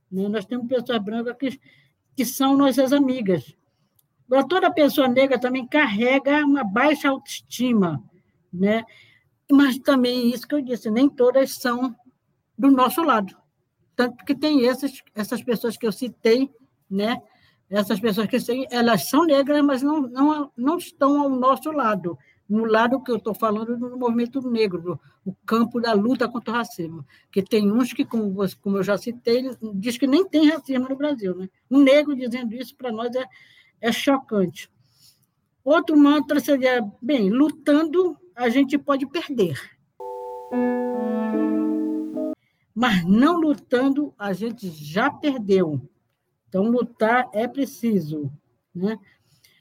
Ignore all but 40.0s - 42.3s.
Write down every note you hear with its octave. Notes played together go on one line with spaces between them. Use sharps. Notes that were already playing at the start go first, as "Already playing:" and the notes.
Already playing: G4 B4 F#5 A5
B3 G4 B4 F#5 A5
A3
C4 D#4 A4 D#5
C4 D#4 A4 D#5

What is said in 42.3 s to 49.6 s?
mas não lutando a gente já perdeu. Então, lutar é preciso. Né?